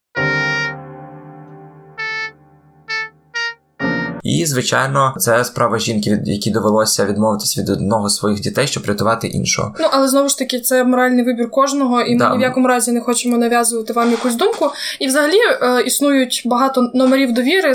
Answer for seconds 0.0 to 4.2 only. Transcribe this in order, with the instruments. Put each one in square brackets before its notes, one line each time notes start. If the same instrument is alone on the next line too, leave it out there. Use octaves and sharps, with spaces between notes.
[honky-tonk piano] D#2 D3 G3 C4 [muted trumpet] A#4
[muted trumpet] A4
A4
A#4
[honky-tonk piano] E2 C#3 F3 A#3 D4 [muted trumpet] A#4